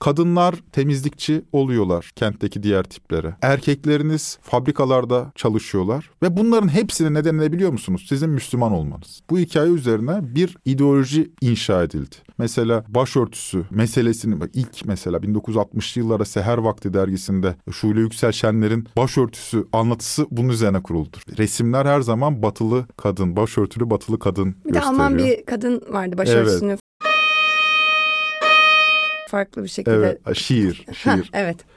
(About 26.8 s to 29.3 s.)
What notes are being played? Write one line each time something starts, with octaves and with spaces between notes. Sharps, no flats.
D#5
D#5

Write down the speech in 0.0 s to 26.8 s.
Kadınlar temizlikçi oluyorlar kentteki diğer tiplere. Erkekleriniz fabrikalarda çalışıyorlar ve bunların hepsinin nedeni ne biliyor musunuz? Sizin Müslüman olmanız. Bu hikaye üzerine bir ideoloji inşa edildi. Mesela başörtüsü meselesini ilk mesela 1960'lı yıllara Seher Vakti dergisinde Şule Yüksel Şenler'in başörtüsü anlatısı bunun üzerine kuruldur. Resimler her zaman batılı kadın, başörtülü batılı kadın bir gösteriyor. Bir Alman bir kadın vardı başörtüsünü evet.